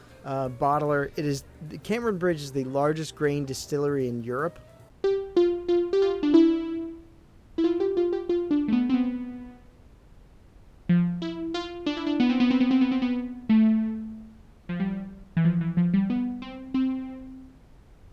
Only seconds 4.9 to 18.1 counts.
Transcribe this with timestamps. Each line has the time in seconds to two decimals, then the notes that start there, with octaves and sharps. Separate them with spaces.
5.04 G4
5.37 F4
5.69 F4
5.93 G4
6.02 F4
6.23 D4
6.34 E4
7.58 E4
7.64 F4
7.80 G4
7.97 F4
8.13 G4
8.29 F4
8.51 D4
8.68 A3
8.72 B3
8.90 C4
8.94 B3
10.89 F3
11.22 E4
11.54 F4
11.86 D4
11.97 E4
12.07 D4
12.20 B3
12.29 C4
12.40 B3
12.51 C4
12.60 B3
12.71 C4
12.81 B3
12.92 C4
13.02 B3
13.49 A3
14.69 F3
14.80 G3
15.37 E3
15.45 F3
15.61 E3
15.77 F3
15.94 G3
16.10 B3
16.42 C4
16.74 C4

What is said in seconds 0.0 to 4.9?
uh, bottler. It is the Cameron Bridge is the largest grain distillery in Europe.